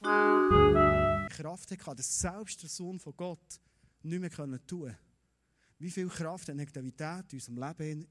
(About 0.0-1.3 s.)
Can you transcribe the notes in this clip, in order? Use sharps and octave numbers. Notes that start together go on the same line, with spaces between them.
G#3 D4 F#4 D#6
D2 G2 G#4
E5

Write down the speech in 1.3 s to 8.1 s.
Kraft hat, dass selbst der Sohn von Gott nicht mehr tun können. Wie viel Kraft hat Negativität in unserem Leben